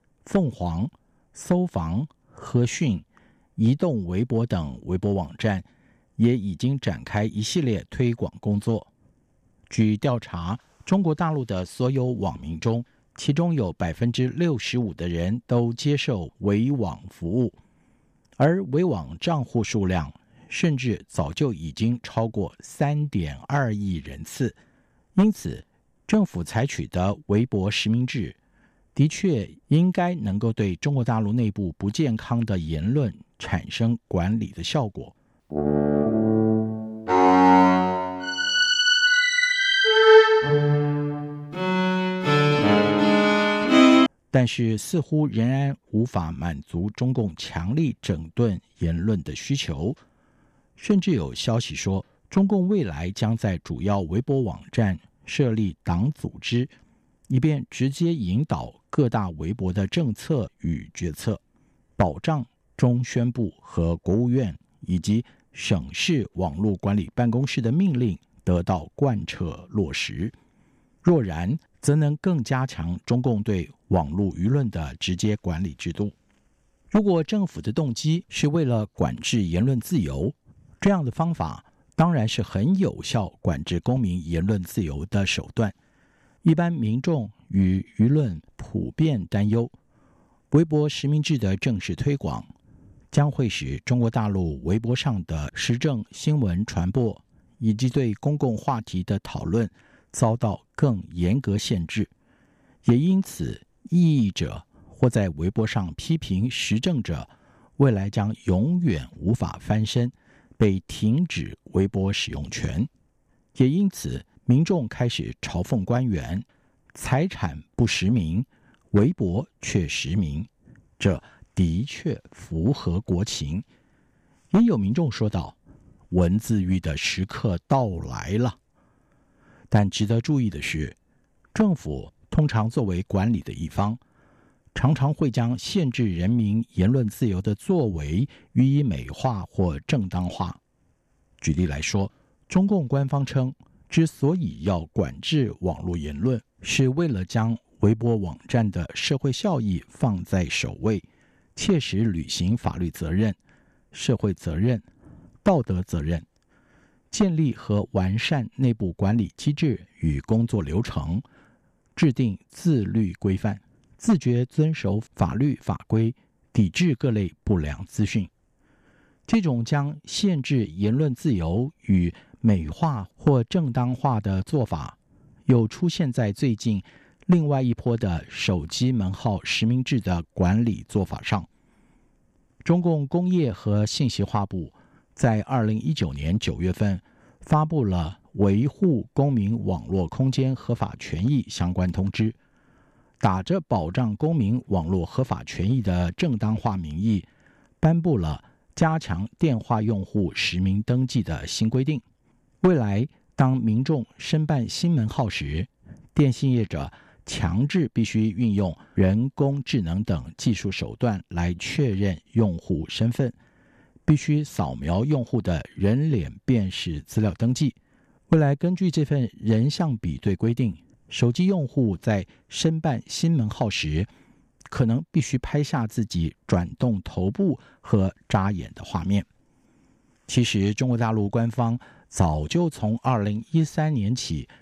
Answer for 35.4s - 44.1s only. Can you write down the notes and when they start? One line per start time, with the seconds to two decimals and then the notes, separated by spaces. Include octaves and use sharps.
35.51 D2
36.05 A2
37.08 F#2
38.18 F#6
39.03 B6
39.45 G6
39.83 A4
40.42 D3
41.54 F#3
42.22 D3 D4 A4
42.62 G#2
42.99 G#3 D4
43.68 C4 E4 D#5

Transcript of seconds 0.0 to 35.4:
凤凰、搜房、和讯、移动微博等微博网站也已经展开一系列推广工作。据调查，中国大陆的所有网民中，其中有百分之六十五的人都接受维网服务，而维网账户数量甚至早就已经超过三点二亿人次。因此，政府采取的微博实名制，的确应该能够对中国大陆内部不健康的言论产生管理的效果，